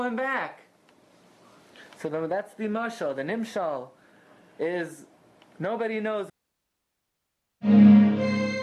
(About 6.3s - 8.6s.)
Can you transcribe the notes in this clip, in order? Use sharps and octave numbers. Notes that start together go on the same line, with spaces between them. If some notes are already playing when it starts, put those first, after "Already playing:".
G#2 C#3 G#3 A#3
C5 C7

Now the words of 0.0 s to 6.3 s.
him back?" So the, that's the mashal. The nimshal is nobody knows